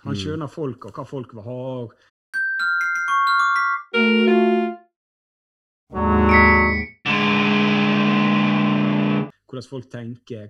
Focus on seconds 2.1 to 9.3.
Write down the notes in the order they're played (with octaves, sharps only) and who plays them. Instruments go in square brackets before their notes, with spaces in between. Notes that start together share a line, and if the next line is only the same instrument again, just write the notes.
[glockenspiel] G6
F6
C7
C7
C#6
F6
D6
B6
[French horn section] A3 F#4 [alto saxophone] A#4
[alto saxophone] F4
[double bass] D#2 G#2 [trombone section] D3 F#3
[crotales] B6 C#7 D7
[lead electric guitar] D3 G#3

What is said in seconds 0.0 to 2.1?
Han skjønner folk og hva folk vil ha, og